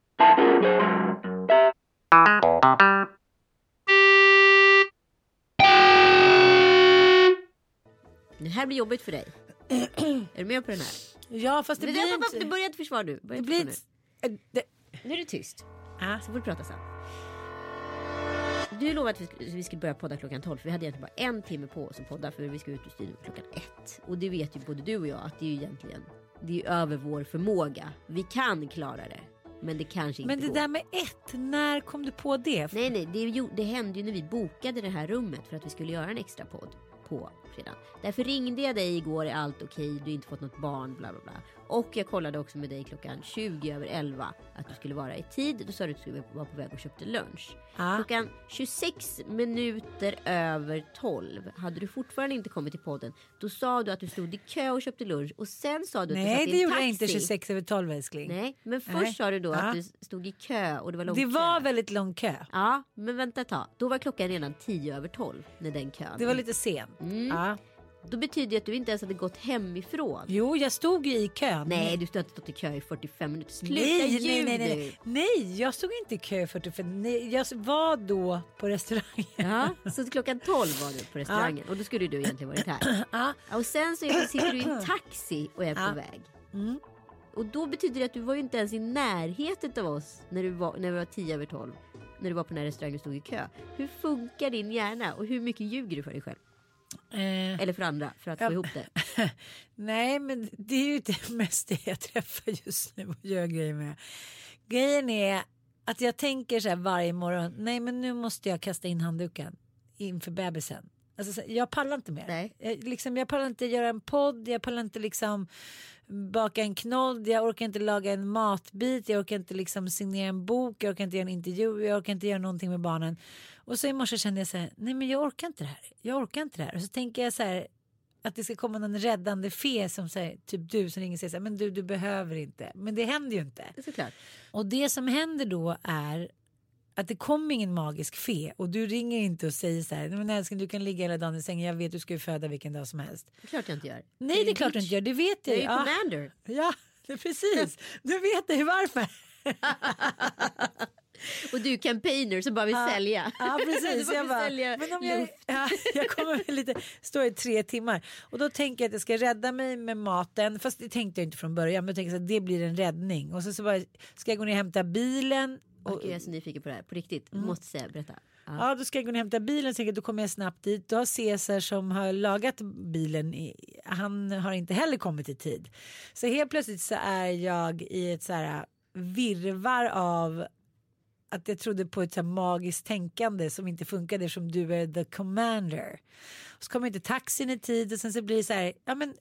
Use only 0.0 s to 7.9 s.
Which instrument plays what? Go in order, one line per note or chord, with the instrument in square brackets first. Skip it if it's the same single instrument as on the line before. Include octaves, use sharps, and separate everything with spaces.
[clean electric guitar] B1 D#3 E4 E5 A5 C6
B3 C#4 F4 F#4 G#4 A#4
F#3 G#4 C5
C#2 G#2 F#3 C6
F#2
G4 E5
[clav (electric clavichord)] E3
G#3
E2
C3
G3
[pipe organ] G4
[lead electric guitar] F#4 G5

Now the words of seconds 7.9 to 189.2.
Det här blir jobbigt för dig. Är du med på den här? Ja fast det Men blir det, inte... börja inte försvara nu. Börja Det blir inte... äh, det- nu. nu är det tyst. Ah. Så får du prata sen. Du lovade att vi skulle, börja podda klockan 12 för vi hade egentligen bara en timme på oss att podda för vi ska ut ur studion klockan ett. Och det vet ju både du och jag att det är ju egentligen det är över vår förmåga. Vi kan klara det. Men det kanske inte Men det går. där med ett, när kom du på det? Nej nej, det, det hände ju när vi bokade det här rummet för att vi skulle göra en extra podd på fredag. Därför ringde jag dig igår, är allt okej, du har inte fått något barn, bla bla bla. Och jag kollade också med dig klockan 20 över 11 att du skulle vara i tid. Då sa du att du skulle vara på väg och köpte lunch. Ja. Klockan 26 minuter över 12 hade du fortfarande inte kommit till podden. Då sa du att du stod i kö och köpte lunch och sen sa du att du Nej satt i det en gjorde taxi. jag inte 26 över 12 älskling. Nej, men först Nej. sa du då Ja. att du stod i kö och det var lång Det kö. var väldigt lång kö. Ja, men vänta ett tag. Då var klockan redan 10 över 12 när den kön. Det var lite sen. Mm. Ja. Då betyder det att du inte ens hade gått hemifrån. Jo jag stod ju i kön. Nej, du har inte stått i kö i 45 minuter. Sluta nej, ljug nej, nej, nej, nej, jag stod inte i kö 45. Nej, jag var då på restaurangen. Ja, så klockan 12 var du på restaurangen och då skulle du egentligen varit här. Ja. Ja, och sen så sitter du i en taxi och är Ja. på väg. Och då betyder det att du var ju inte ens i närheten av oss när, du var, när vi var 10 över 12. När du var på den här restaurangen och stod i kö. Hur funkar din hjärna och hur mycket ljuger du för dig själv? Eh, Eller för andra för att få ihop det? nej men det är ju det mest det jag träffar just nu och gör grejer med. Grejen är att jag tänker så här varje morgon. Nej men nu måste jag kasta in handduken inför bebisen. Alltså, så- jag pallar inte mer. Nej. Jag, liksom, jag pallar inte göra en podd, jag pallar inte liksom baka en knodd, jag orkar inte laga en matbit, jag orkar inte liksom signera en bok, jag orkar inte göra en intervju, jag orkar inte göra någonting med barnen. Och så i morse kände jag så här, nej men jag orkar inte det här, jag orkar inte det här. Och så tänker jag så här, att det ska komma någon räddande fe som säger, typ du som ringer och säger så här, men du, du behöver inte. Men det händer ju inte. Såklart. Och det som händer då är att det kommer ingen magisk fe och du ringer inte och säger så här, men älskling du kan ligga hela dagen i sängen, jag vet du ska ju föda vilken dag som helst. Det är klart jag inte gör. Nej det är klart du inte gör, det vet jag Jag är ju Ja. commander. Ja, det är precis. Du vet det, varför. Och du campaigner som bara vill sälja. Ja precis. jag, bara, men om jag, ja, jag kommer lite, stå i tre timmar och då tänker jag att jag ska rädda mig med maten. Fast det tänkte jag inte från början. Men jag tänkte att det blir en räddning. Och så, så bara, ska jag gå ner och hämta bilen. Och, Okej, jag är så nyfiken på det här. På riktigt. Mm. Måste säga, berätta. Ja. Ja, då ska jag gå och hämta bilen. Så då kommer jag snabbt dit. Då har Cesar som har lagat bilen. Han har inte heller kommit i tid. Så helt plötsligt så är jag i ett så här virvar av att jag trodde på ett så magiskt tänkande som inte funkade som du är the commander. Så kommer inte taxin i tid och sen så blir det så här, ja men